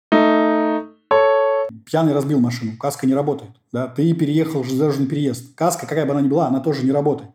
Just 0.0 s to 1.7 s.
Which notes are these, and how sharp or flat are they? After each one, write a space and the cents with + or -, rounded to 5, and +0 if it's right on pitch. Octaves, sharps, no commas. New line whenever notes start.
A3 +10 D#4 +0
A4 +0 C#5 +0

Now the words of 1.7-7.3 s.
пьяный разбил машину, каска не работает. Да, ты переехал железнодорожный переезд. Каска, какая бы она ни была, она тоже не работает.